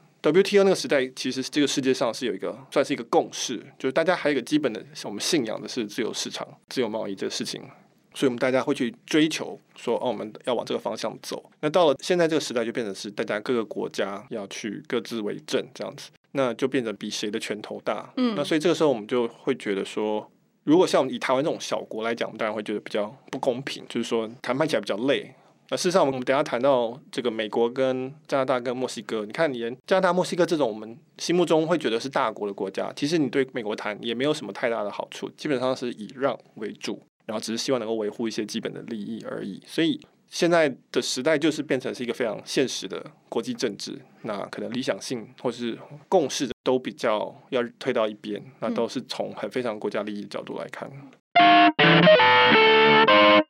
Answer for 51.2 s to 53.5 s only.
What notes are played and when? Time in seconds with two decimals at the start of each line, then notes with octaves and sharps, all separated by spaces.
51.36 D#4 F5
51.79 D3 E3
52.03 F3 D#5
52.15 B4 A5
52.51 D2 A4
53.08 D#4 C5